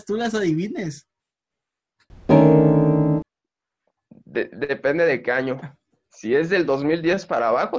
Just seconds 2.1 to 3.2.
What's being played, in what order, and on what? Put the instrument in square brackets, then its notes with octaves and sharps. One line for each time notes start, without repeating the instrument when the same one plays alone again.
[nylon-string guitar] D3 D#3 A3 C#4 A#4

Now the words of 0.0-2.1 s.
tú las adivines?